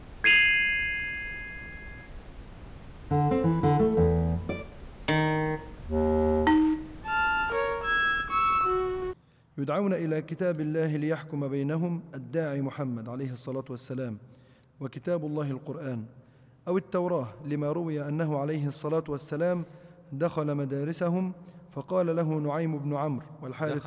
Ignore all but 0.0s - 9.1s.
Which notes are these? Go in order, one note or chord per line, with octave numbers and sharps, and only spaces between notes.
G#6 C7 D#7 F7 F#7
D3
C4
E3
D3
A3
E2
D5
D#3
D#2
D#4
A5 F6
A#4 C#5
E6 G#6
C#6 E6
F#4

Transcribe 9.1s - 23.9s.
يدعون إلى كتاب الله ليحكم بينهم الداعي محمد عليه الصلاة والسلام وكتاب الله القرآن أو التوراة لما روي أنه عليه الصلاة والسلام دخل مدارسهم فقال له نعيم بن عمرو والحارث